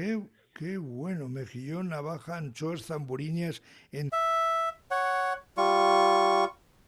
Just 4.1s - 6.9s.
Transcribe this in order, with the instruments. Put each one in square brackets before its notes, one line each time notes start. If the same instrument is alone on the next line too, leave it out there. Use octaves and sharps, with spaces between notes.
[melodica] E5
C#5 F#5
G3 F4 C#6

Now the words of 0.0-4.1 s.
Qué, qué bueno, mejillón, navaja, anchoas, zamburiñas en